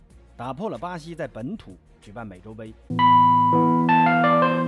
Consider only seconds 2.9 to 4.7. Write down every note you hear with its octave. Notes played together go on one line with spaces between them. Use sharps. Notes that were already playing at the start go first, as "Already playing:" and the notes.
Already playing: A2 E3 B3
B5
E3 B3
A5
F5
D5
C5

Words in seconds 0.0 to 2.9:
打破了巴西在本土举办美洲杯